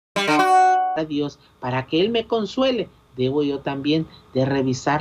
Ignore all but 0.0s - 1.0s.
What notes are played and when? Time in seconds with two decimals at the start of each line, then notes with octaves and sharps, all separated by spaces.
0.16 G3
0.28 D3
0.39 F#4